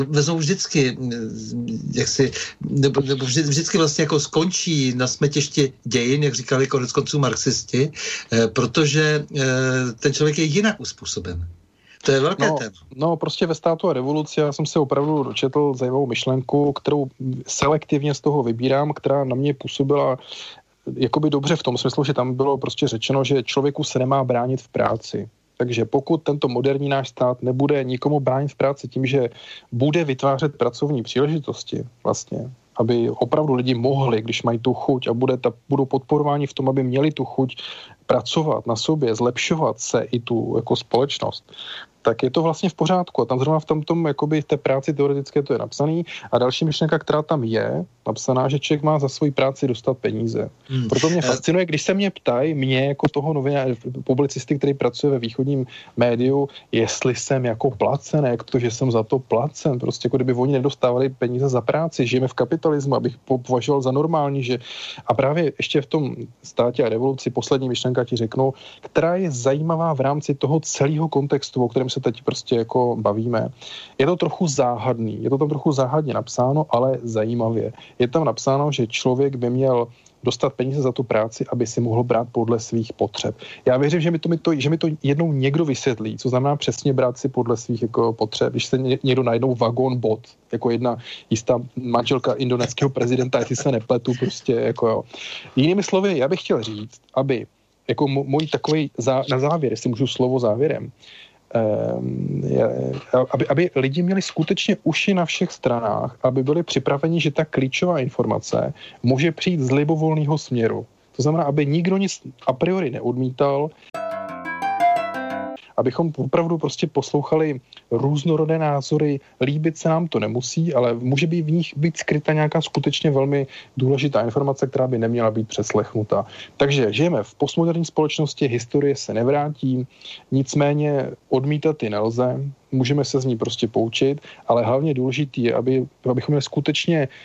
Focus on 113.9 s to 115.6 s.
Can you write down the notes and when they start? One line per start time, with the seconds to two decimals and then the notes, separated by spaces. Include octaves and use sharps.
113.94 G2 E5
114.11 G2
114.29 F2
114.45 E4
114.62 A2 G5
114.80 E4 F5
114.96 G2 E5
115.14 C4
115.30 G2